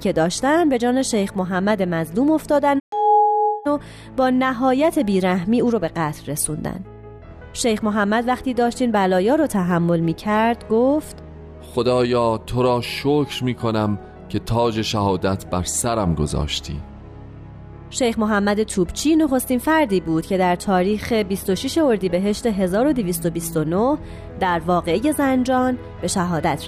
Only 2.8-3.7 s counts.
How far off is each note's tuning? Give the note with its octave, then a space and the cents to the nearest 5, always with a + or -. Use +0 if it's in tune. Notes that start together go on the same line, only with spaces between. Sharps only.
A4 -30 G#5 +0